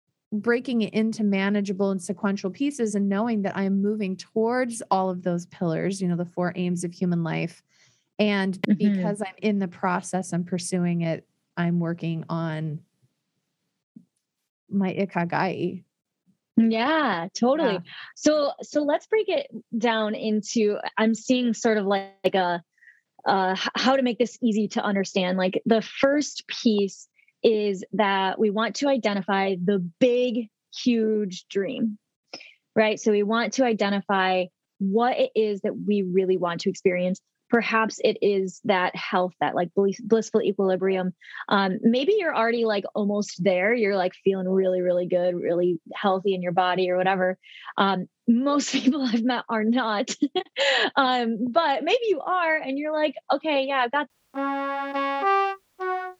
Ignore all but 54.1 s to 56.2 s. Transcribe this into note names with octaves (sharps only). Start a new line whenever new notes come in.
C#4
C#4
G4
F#4